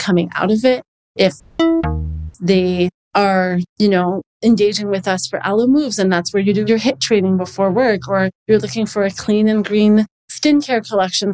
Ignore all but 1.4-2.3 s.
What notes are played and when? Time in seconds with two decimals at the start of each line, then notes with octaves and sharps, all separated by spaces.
1.59 E4
1.83 D#2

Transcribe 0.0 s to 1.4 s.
coming out of it, if